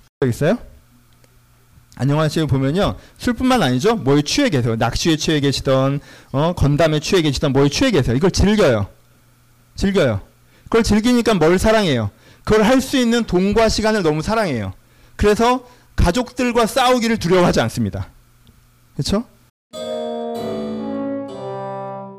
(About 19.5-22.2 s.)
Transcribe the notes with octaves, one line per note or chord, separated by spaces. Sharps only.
A#3 D#4 C5
A1 D3 E5
C#4
C3 G3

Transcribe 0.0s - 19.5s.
여기 있어요? 안녕하세요. 보면요. 술뿐만 아니죠. 뭐에 취해 계세요? 낚시에 취해 계시던 어 건담에 취해 계시던 뭐에 취해 계세요? 이걸 즐겨요. 즐겨요. 그걸 즐기니까 뭘 사랑해요? 그걸 할 수 있는 돈과 시간을 너무 사랑해요. 그래서 가족들과 싸우기를 두려워하지 않습니다. 그렇죠